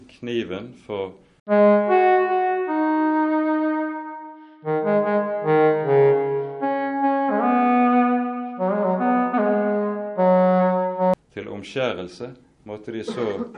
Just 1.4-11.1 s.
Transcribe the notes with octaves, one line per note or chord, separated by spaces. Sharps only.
G#3
F#4
F#4
D#4
D#3
G#3
G#3
D#3
C#3
C#4
C#4
G#3
B3
F#3
G#3
F#3
B3
B3
G#3
F#3
F#3